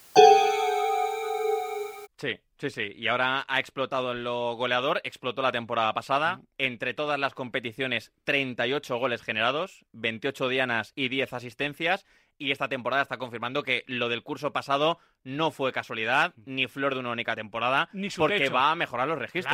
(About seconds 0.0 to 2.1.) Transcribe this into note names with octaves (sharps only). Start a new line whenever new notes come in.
G#4 A4 F#5 G5